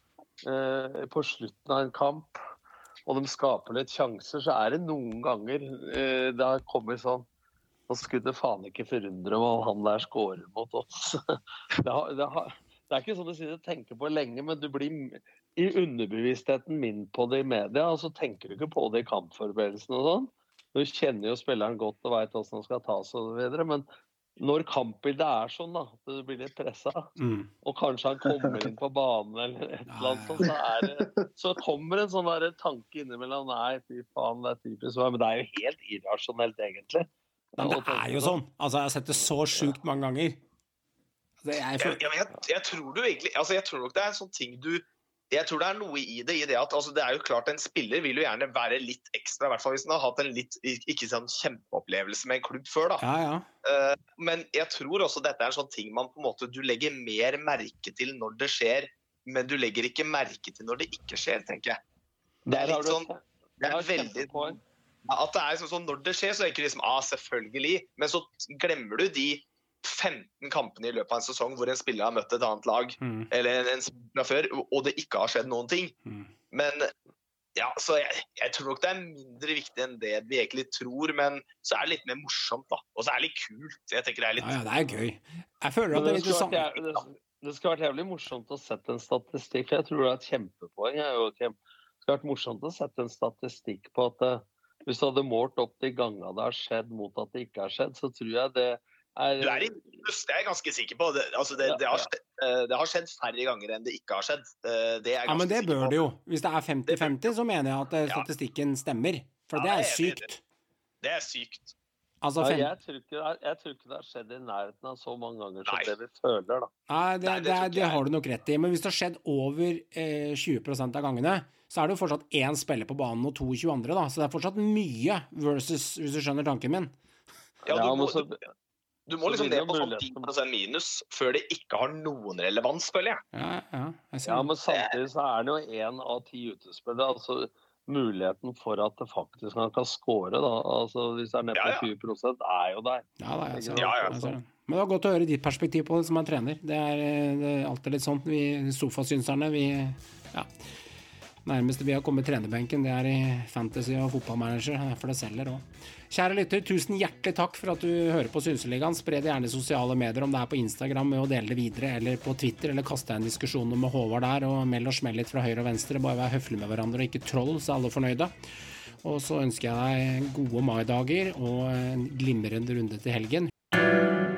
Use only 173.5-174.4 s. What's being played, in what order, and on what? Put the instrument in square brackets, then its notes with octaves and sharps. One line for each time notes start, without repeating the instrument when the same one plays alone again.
[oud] E3 [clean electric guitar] F#3 G3 [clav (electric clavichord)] D4 F4 C#5